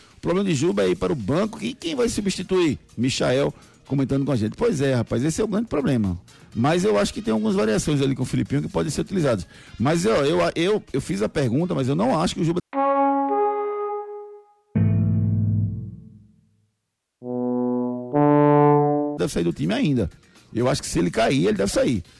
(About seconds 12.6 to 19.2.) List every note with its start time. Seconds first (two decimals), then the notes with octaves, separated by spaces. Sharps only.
12.75 C#4
13.30 G#4
14.76 B1 G#2 E3 A3
17.24 B2
18.14 D3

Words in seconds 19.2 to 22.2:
deve sair do time ainda. Eu acho que se ele cair, ele deve sair.